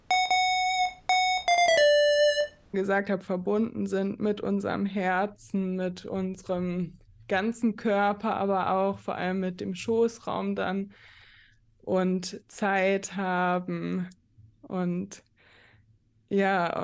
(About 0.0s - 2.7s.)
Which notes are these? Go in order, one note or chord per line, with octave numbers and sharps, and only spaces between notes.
F#5
F#5
F#5
F5
F5
E5
D5